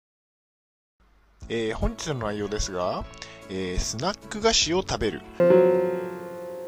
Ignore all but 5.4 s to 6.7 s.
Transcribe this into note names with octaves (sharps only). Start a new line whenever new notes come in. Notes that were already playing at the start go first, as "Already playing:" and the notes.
Already playing: F3
F#3